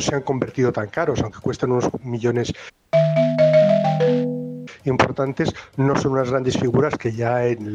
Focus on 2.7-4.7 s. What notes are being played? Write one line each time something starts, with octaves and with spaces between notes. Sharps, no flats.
D#3 E5
B3 E5
D#3 D#5
D#5
G3
E5
D#3 G5
B4
B3